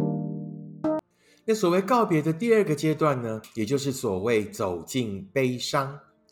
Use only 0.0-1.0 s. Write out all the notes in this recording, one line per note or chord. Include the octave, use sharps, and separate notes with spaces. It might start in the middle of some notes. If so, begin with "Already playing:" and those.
Already playing: D#3 G3 A#3 D4
D#4